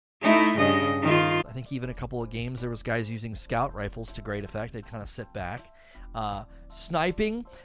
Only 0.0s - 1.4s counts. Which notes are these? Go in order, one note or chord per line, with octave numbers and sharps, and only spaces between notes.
A3 D#4 E4
G2 C#3 D#5
D#3 F4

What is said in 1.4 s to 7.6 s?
I think even a couple of games there was guys using scout rifles to great effect. They'd kind of sit back. Uh, sniping